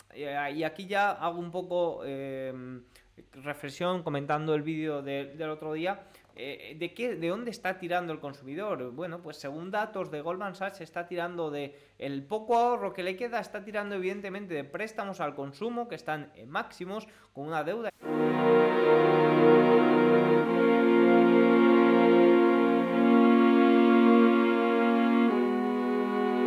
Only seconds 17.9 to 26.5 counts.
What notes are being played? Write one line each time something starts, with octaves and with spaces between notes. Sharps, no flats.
D#3 F#3 B3 F4 A#4
F3 A#3 C#4 F4 A#4
A#3 C#4 F4
G#3 B3 F#4